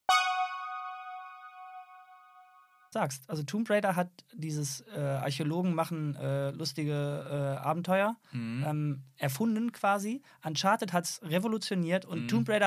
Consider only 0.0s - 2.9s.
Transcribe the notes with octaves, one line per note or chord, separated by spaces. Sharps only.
F#5 C#6 D#6